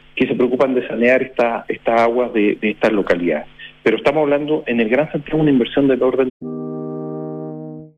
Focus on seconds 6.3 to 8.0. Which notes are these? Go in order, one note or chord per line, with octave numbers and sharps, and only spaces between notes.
D#3 B3 G4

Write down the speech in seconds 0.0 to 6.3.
que se preocupan de sanear esta, esta agua de, de estas localidades pero estamos hablando en el Gran Santiago una inversión del orden